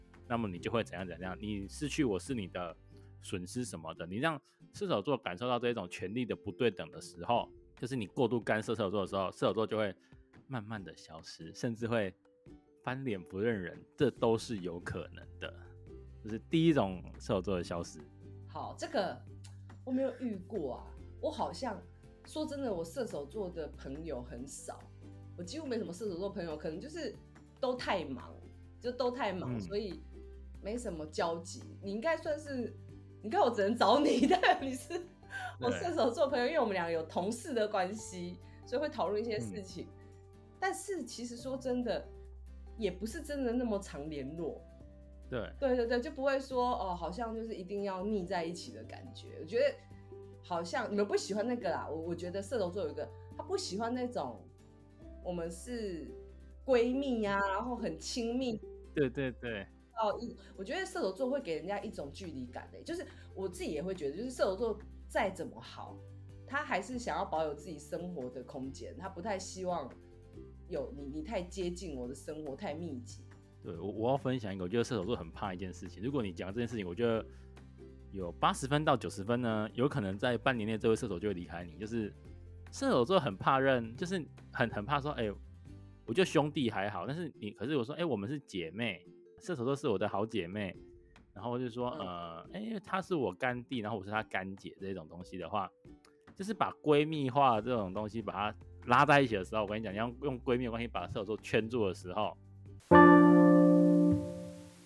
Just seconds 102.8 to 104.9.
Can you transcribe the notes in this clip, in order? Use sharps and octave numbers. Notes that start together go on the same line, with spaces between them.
F3 D4 C5 D5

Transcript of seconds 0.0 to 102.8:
那么你就会怎样怎样，你失去我是你的损失什么的。你让射手座感受到这种权力的不对等的时候，就是你过度干涉射手座的时候，射手座就会慢慢的消失，甚至会翻脸不认人，这都是有可能的。这是第一种射手座的消失。好，这个我没有遇过啊，我好像说真的，我射手座的朋友很少。我几乎没什么射手座朋友，可能就是都太忙，就都太忙，嗯、所以没什么交集。你应该算是，你看我只能找你，但你是我射手座朋友，因为我们两个有同事的关系，所以会讨论一些事情。但是其实说真的，也不是真的那么常联络。对对对对，就不会说哦，好像就是一定要腻在一起的感觉。我觉得好像你们不喜欢那个啦。我我觉得射手座有一个，他不喜欢那种我们是闺蜜呀、啊，然后很亲密。对对对。哦，一我觉得射手座会给人家一种距离感的，就是我自己也会觉得，就是射手座再怎么好，他还是想要保有自己生活的空间，他不太希望有你你太接近我的生活太密集。对，我我要分享一个，我觉得射手座很怕一件事情。如果你讲这件事情，我觉得有八十分到九十分呢，有可能在半年内这位射手就会离开你。就是射手座很怕认，就是很很怕说，哎、我觉得兄弟还好，但是你可是我说，哎、我们是姐妹，射手座是我的好姐妹，然后就说，呃，哎、欸，她是我干弟，然后我是他干姐这种东西的话，就是把闺蜜化这种东西把它拉在一起的时候，我跟你讲，你要用闺蜜的关系把射手座圈住的时候。